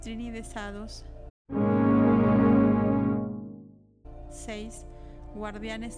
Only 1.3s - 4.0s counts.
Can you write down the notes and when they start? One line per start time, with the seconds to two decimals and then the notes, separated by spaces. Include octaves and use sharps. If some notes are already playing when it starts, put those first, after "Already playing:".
1.52 G#1 B2 D#3 G#3 A#3 C#4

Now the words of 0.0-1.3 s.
trinidizados.